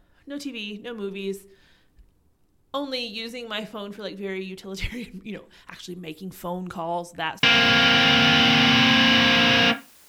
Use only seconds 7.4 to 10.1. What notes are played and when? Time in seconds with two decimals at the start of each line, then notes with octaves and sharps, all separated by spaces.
7.44 A#3 C4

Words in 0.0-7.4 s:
no TV, no movies. Only using my phone for like very utilitarian, you know, actually making phone calls, that